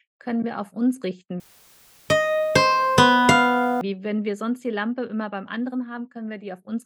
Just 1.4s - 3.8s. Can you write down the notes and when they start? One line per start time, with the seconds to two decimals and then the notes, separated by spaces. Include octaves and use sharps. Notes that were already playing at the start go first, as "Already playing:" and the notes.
2.10 D#5
2.55 C5
2.98 B3
3.29 F5